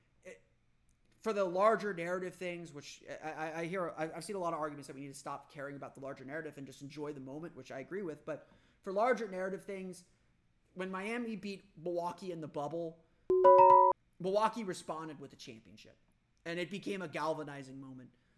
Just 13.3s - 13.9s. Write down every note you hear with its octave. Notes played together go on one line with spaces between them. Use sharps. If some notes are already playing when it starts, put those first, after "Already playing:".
Already playing: F#4
C#5 B5
A#5
B5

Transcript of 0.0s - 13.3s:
it, for the larger narrative things, which I hear, I've seen a lot of arguments that we need to stop caring about the larger narrative and just enjoy the moment, which I agree with. But for larger narrative things, when Miami beat Milwaukee in the bubble,